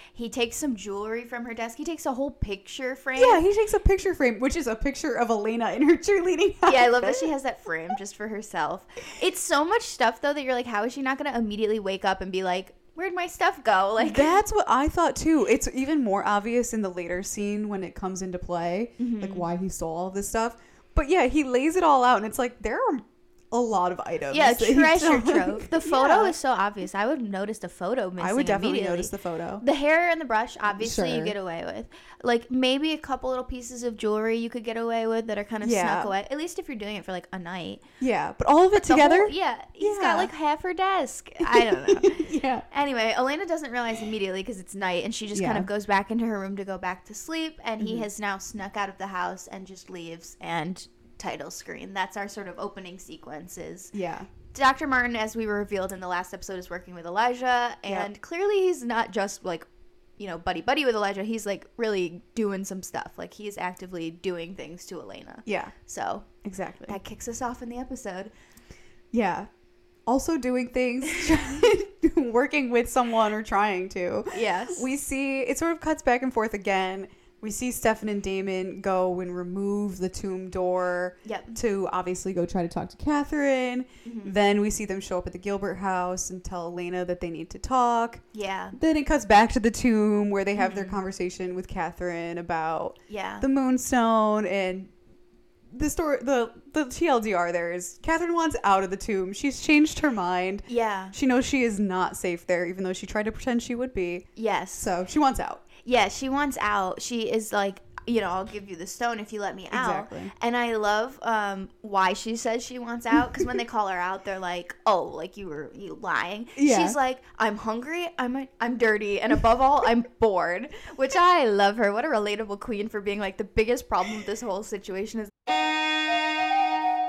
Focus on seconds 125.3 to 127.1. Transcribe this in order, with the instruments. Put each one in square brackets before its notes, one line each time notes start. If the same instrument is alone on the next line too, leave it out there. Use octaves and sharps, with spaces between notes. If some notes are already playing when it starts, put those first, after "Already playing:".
[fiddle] D#4 [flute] F#5
[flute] F5
F#5
G5
F#5
F#5